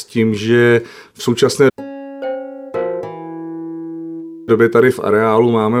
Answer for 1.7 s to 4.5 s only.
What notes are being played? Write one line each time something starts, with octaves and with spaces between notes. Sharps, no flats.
C#4
C5 G5
F3 F#4 A#4 F5
E3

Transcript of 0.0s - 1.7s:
tím, že v současné